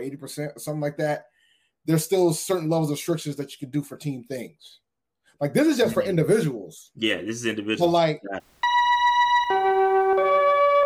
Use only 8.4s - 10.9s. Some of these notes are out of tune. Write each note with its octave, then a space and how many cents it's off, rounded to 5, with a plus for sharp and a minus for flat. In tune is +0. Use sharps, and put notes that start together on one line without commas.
B5 -30
G4 -35
D5 -45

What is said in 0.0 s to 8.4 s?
80% or something like that, there's still certain levels of restrictions that you can do for team things. Like this is just for individuals. Yeah, this is individual. But like,